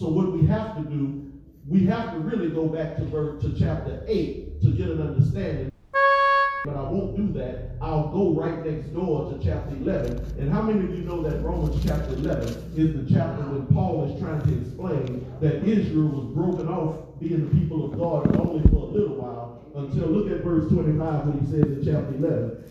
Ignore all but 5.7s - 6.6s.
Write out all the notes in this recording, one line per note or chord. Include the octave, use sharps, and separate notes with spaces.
C#5